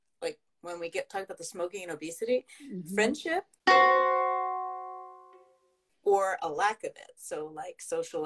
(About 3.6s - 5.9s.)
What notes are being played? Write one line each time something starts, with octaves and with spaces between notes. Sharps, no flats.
F#4 C5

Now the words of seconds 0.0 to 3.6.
like when we get talk about the smoking and obesity mm-hmm. friendship